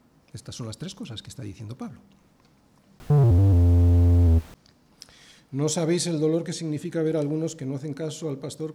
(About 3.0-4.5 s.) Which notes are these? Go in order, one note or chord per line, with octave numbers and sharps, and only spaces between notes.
D3
C#3
A#2
F2
G2
F2
E2